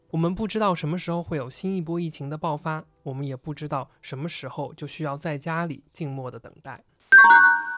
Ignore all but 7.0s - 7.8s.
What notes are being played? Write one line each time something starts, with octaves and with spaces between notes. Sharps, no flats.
G6
C#6
A#5
F#6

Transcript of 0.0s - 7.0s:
我们不知道什么时候会有新一波疫情的爆发，我们也不知道什么时候就需要在家里静默的等待。